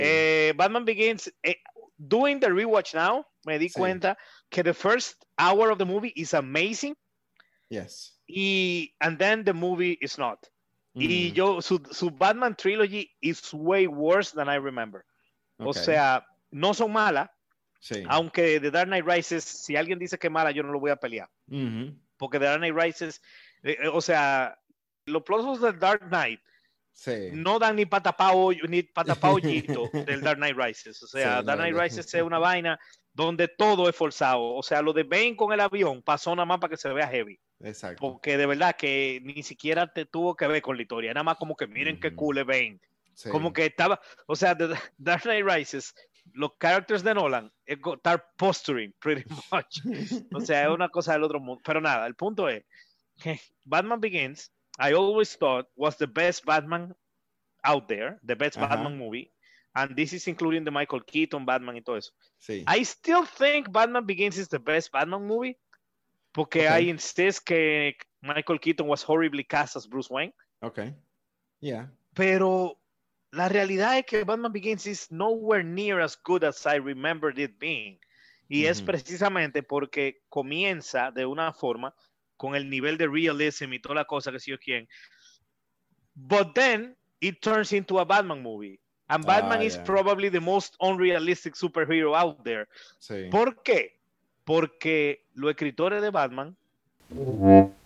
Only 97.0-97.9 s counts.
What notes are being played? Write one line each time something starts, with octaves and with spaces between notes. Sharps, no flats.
E2
C#3
C3
A2
G2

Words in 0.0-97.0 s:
Eh, Batman Begins, eh, doing the rewatch now, me di Sí. cuenta que the first hour of the movie is amazing yes. y and then the movie is not. Y Mm, yo, su, su Batman trilogy is way worse than I remember. O sea, no son malas, sí. aunque The Dark Knight Rises, si alguien dice que es mala, yo no lo voy a pelear. Porque The Dark Knight Rises, eh, eh, o sea, los plazos del Dark Knight Sí. no dan ni hoyo- ni hoyito del Dark Knight Rises. O sea, Sí, Dark Knight no. Rises es una vaina donde todo es forzado. O sea, lo de Bane con el avión pasó nada más para que se vea heavy. Exacto. Porque de verdad que ni siquiera te tuvo que ver con la historia. Nada más como que miren qué Ujú. cool Bane. Sí. Como que estaba, o sea, The Dark Knight Rises, los characters de Nolan, estar posturing pretty much. O sea, es una cosa del otro mundo. Pero nada, el punto es que Batman Begins, I always thought was the best Batman out there, the best Ajá. Batman movie. And this is including the Michael Keaton Batman y todo eso. Sí. I still think Batman Begins is the best Batman movie. Porque Okay. I insist que Michael Keaton was horribly cast as Bruce Wayne. Ok. Yeah. Pero la realidad es que Batman Begins is nowhere near as good as I remembered it being. Y es precisamente porque comienza de una forma con el nivel de realism y toda la cosa que sé yo quién. But then it turns into a Batman movie. And Batman Ah, is yeah. probably the most unrealistic superhero out there. Sí. ¿Por qué? Porque los escritores de Batman,